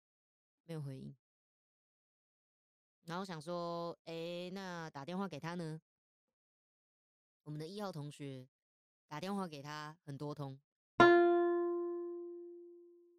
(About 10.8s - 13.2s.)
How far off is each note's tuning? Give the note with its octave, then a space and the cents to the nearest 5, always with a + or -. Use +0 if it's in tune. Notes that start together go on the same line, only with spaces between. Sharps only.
F4 -10